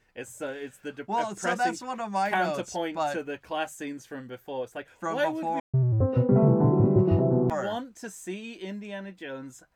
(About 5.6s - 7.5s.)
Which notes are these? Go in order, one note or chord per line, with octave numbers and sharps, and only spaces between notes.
C3
B2
A2
G2 C4
B3
B2
G3
C3
A3
D3
C3 E3
D3
B2
F#3
A2
G3
A2 F#3
E3
G2
C3
B2